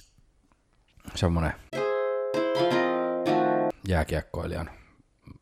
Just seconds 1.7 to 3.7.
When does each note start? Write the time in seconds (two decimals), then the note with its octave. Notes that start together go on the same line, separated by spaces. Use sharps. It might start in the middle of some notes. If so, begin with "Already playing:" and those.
1.73 G#4 C5 E5
2.34 E4 C5
2.55 F3 F5 B5 C6
2.70 C4 F4 A#4 D#5
3.26 D#3 F3 A3 F#4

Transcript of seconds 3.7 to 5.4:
jääkiekkoilijan